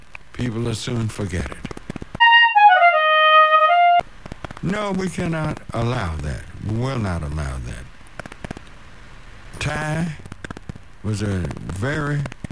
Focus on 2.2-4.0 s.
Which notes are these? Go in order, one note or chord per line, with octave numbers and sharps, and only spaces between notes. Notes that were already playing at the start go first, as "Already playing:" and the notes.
Already playing: A#5
G#5
F#5
D#5
F5
D#5
D#5
F5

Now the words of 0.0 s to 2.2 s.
People will soon forget it.